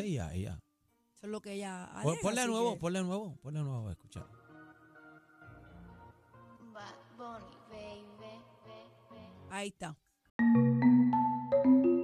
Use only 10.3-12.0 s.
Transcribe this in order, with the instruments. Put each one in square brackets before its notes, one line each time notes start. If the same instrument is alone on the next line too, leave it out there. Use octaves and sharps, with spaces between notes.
[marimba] A#3
C3
B3
A5
C#5
C4
F4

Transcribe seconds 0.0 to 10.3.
de ella, ella. Eso es lo que ella. Alega, Ponle nuevo, que- ponle de nuevo, ponle de nuevo a escuchar. Bad Bunny, baby. Ahí está.